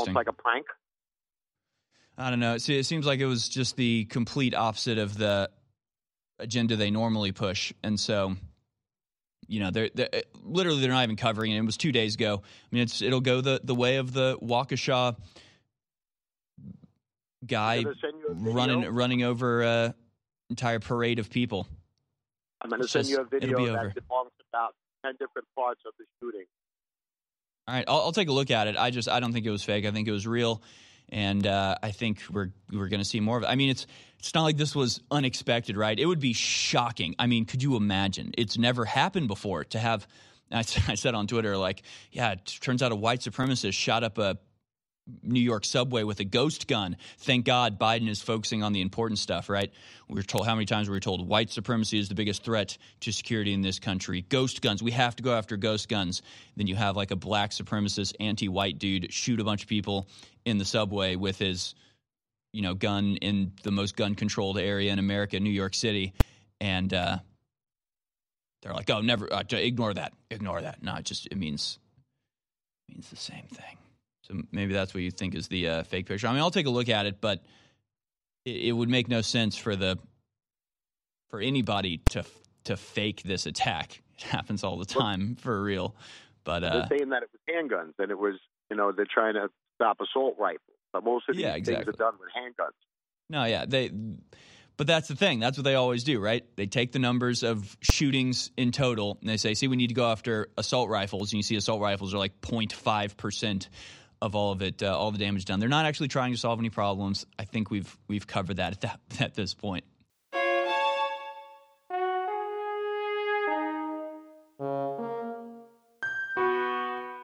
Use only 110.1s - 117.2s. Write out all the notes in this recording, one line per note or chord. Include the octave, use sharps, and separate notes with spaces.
F4 C#5
C#5 A5
F#4
G#4
D#4
C#3
A#3
G6
B3 F#4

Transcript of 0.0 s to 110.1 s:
Almost like a prank. I don't know. See, it seems like it was just the complete opposite of the agenda they normally push, and so you know, they're, they're, literally they're not even covering it. It was two days ago. I mean, it's it'll go the the way of the Waukesha guy running running over an entire parade of people. I'm going to send just, you a video that belongs to about ten different parts of the shooting. All right, I'll, I'll take a look at it. I just I don't think it was fake. I think it was real and uh, I think we're we're going to see more of it. I mean, it's it's not like this was unexpected, right? It would be shocking. I mean, could you imagine? It's never happened before to have. I said on Twitter, like, yeah, it turns out a white supremacist shot up a New York subway with a ghost gun. Thank God Biden is focusing on the important stuff, right? We were told how many times we were told white supremacy is the biggest threat to security in this country. Ghost guns, we have to go after ghost guns. Then you have like a black supremacist, anti-white dude shoot a bunch of people in the subway with his, you know, gun in the most gun-controlled area in America, New York City, and uh, they're like, "Oh, never uh, ignore that, ignore that." No, it just it means it means the same thing. So maybe that's what you think is the uh, fake picture. I mean, I'll take a look at it, but it, it, would make no sense for the for anybody to to fake this attack. It happens all the time for real. But uh, they're saying that it was handguns and it was You know, they're trying to stop assault rifles, but most of these Yeah, things are done with handguns. No, yeah, they. But that's the thing. That's what they always do, right? They take the numbers of shootings in total and they say, "See, we need to go after assault rifles." And you see, assault rifles are like 0.5 percent of all of it, uh, all the damage done. They're not actually trying to solve any problems. I think we've we've covered that at, that, at this point.